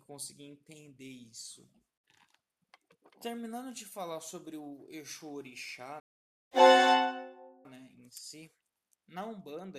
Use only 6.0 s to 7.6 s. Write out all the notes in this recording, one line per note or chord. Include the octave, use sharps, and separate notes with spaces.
C4 F#4 C5 F#5 A5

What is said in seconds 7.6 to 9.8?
né, em si, na Umbanda,